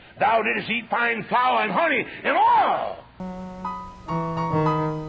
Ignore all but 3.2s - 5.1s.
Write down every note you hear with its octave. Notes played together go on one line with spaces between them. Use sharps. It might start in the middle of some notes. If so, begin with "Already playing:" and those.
Already playing: F#3
B5 D#6
E3 A#5 C#6
A#5 C#6
D#3
B5 D#6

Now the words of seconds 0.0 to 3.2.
Thou didst eat fine flour and honey and oil.